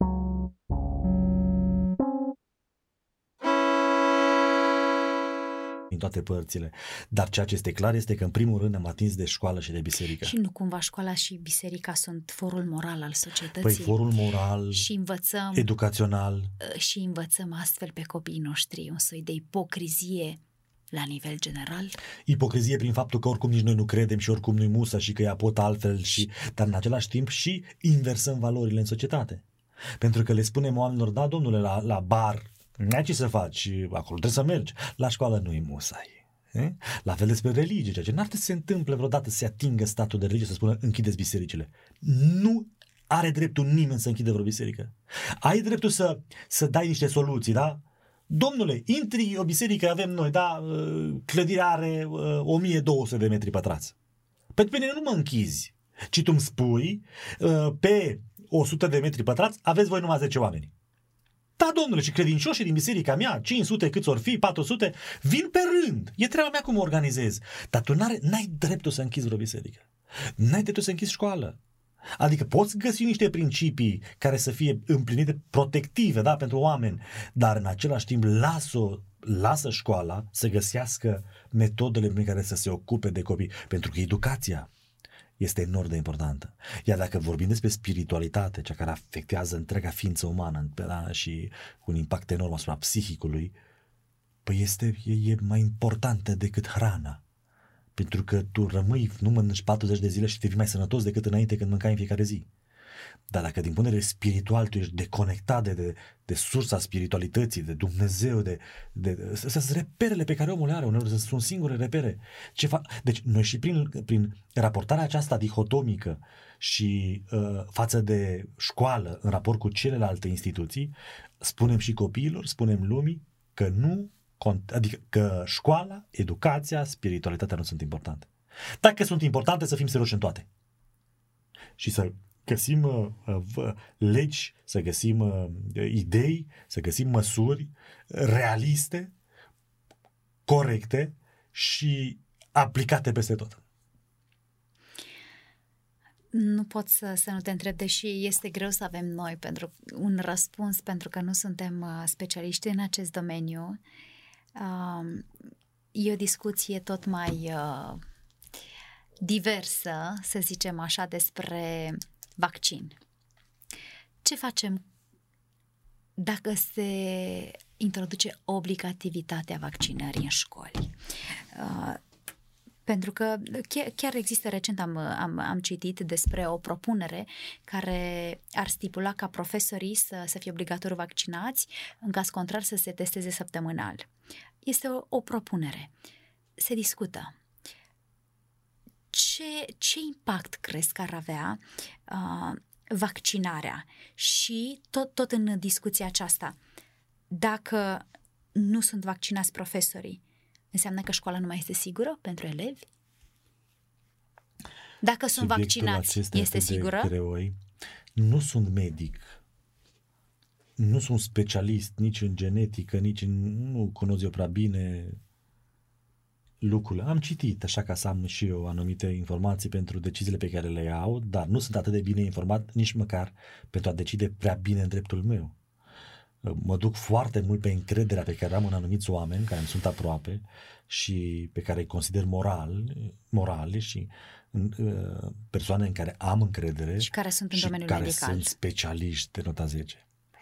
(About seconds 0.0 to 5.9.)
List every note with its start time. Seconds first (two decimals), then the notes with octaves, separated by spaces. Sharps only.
0.01 C#2 F#3
0.70 G1 C#2
1.04 F#3
1.99 C4 C#4
3.43 C#4 E4 B4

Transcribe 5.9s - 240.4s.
în toate părțile. Dar ceea ce este clar este că în primul rând ne-am atins de școală și de biserică. Și nu cumva școala și biserica sunt forul moral al societății. Păi forul moral, și învățăm, educațional. Și învățăm astfel pe copiii noștri un soi de ipocrizie la nivel general? Ipocrizie prin faptul că oricum nici noi nu credem și oricum nu-i musă și că ea pot altfel, și, dar în același timp și inversăm valorile în societate. Pentru că le spunem oamenilor, da, domnule, la, la bar, n-ai ce să faci, acolo trebuie să mergi. La școală nu-i musai. Eh? La fel despre religie, ceea ce n-ar trebui să se întâmple vreodată să se atingă statul de religie, să spună închideți bisericile. Nu are dreptul nimeni să închide vreo biserică. Ai dreptul să, să dai niște soluții, da? Domnule, intri o biserică, avem noi, da, uh, clădirea are 1200 uh, de metri pătrați. Pentru mine nu mă închizi, ci tu îmi spui, uh, pe 100 de metri pătrați aveți voi numai 10 oameni. Da, domnule, și credincioșii din biserica mea, 500 câți or fi, 400, vin pe rând. E treaba mea cum organizez. Dar tu n-ai dreptul să închizi vreo biserică. N-ai dreptul să închizi școală. Adică poți găsi niște principii care să fie împlinite protective da, pentru oameni, dar în același timp lasă lasă școala să găsească metodele prin care să se ocupe de copii, pentru că educația este enorm de importantă. Iar dacă vorbim despre spiritualitate, cea care afectează întreaga ființă umană da, și un impact enorm asupra psihicului, păi este, e, e mai importantă decât hrana. Pentru că tu rămâi, nu mănânci 40 de zile și te fii mai sănătos decât înainte când mâncai în fiecare zi. Dar dacă din punct de vedere spiritual tu ești deconectat de, de, de sursa spiritualității, de Dumnezeu, de, de, sunt reperele pe care omul le are, uneori sunt singure repere. Ce fa- deci noi și prin, prin raportarea aceasta dihotomică și uh, față de școală în raport cu celelalte instituții, spunem și copiilor, spunem lumii că nu adică că școala, educația, spiritualitatea nu sunt importante. Dacă sunt importante, să fim serioși în toate. Și să găsim uh, legi, să găsim uh, idei, să găsim măsuri realiste, corecte și aplicate peste tot. Nu pot să, să nu te întreb, deși este greu să avem noi pentru un răspuns, pentru că nu suntem uh, specialiști în acest domeniu. Uh, e o discuție tot mai uh, diversă, să zicem așa, despre vaccin. Ce facem dacă se introduce obligativitatea vaccinării în școli? Uh, pentru că chiar există recent, am, am, am citit despre o propunere care ar stipula ca profesorii să, să fie obligatoriu vaccinați, în caz contrar să se testeze săptămânal. Este o, o propunere. Se discută. Ce, ce impact crezi că ar avea uh, vaccinarea? Și tot, tot în discuția aceasta, dacă nu sunt vaccinați profesorii, Înseamnă că școala nu mai este sigură pentru elevi? Dacă sunt Subiectul vaccinați, este sigură? Greoi. Nu sunt medic, nu sunt specialist nici în genetică, nici în, nu cunosc eu prea bine lucrurile. Am citit așa ca să am și eu anumite informații pentru deciziile pe care le iau, dar nu sunt atât de bine informat nici măcar pentru a decide prea bine în dreptul meu mă duc foarte mult pe încrederea pe care am în anumiți oameni care îmi sunt aproape și pe care îi consider moral, morale și uh, persoane în care am încredere și care sunt în domeniul care medical. sunt specialiști de nota 10.